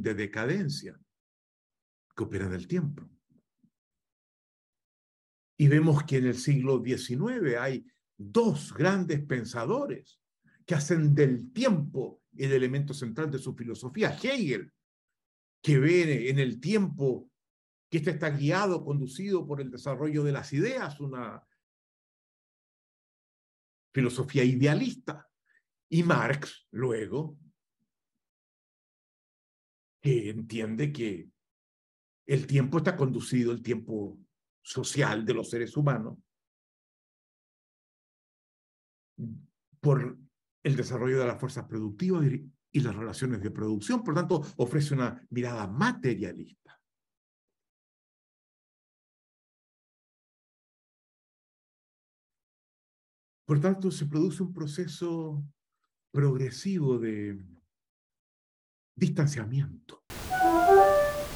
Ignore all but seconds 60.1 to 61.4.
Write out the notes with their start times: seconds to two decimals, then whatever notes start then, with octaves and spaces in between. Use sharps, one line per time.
60.31 F#5
60.43 E4
60.55 F5
60.67 G4
60.79 D5